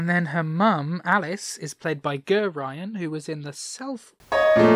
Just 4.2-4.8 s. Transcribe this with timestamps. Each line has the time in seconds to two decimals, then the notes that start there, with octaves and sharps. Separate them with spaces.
4.32 C#5 D#5
4.56 A#2 F3 A3